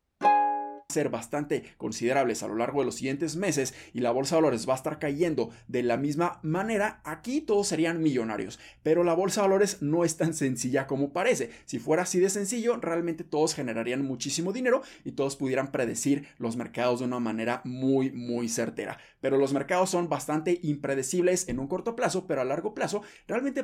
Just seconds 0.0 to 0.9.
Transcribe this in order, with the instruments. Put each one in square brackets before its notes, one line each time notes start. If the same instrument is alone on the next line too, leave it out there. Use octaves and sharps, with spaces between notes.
[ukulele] D4 G#4 C5 G#5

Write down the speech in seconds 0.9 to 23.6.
ser bastante considerables a lo largo de los siguientes meses y la bolsa de valores va a estar cayendo de la misma manera, aquí todos serían millonarios. Pero la bolsa de valores no es tan sencilla como parece. Si fuera así de sencillo, realmente todos generarían muchísimo dinero y todos pudieran predecir los mercados de una manera muy, muy certera. Pero los mercados son bastante impredecibles en un corto plazo, pero a largo plazo realmente